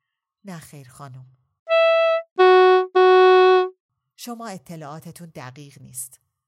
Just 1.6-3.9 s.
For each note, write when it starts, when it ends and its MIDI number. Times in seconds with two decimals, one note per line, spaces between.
1.70 2.17 76
2.39 2.80 66
2.96 3.62 66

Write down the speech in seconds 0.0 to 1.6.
نه خیر خانم.